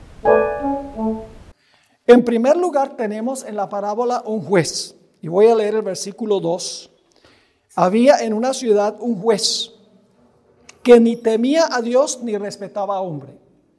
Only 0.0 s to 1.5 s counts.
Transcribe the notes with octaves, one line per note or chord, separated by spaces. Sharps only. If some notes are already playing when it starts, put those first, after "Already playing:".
A3 B4 D5 G#5
C#4
A3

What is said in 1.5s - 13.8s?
En primer lugar tenemos en la parábola un juez. Y voy a leer el versículo 2. Había en una ciudad un juez que ni temía a Dios ni respetaba a hombre.